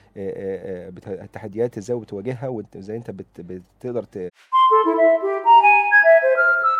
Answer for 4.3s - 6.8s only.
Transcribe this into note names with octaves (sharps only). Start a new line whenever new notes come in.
C6
A4
E4
E5
G4
A#5
G#5
G#6
E5
C5
F6
E6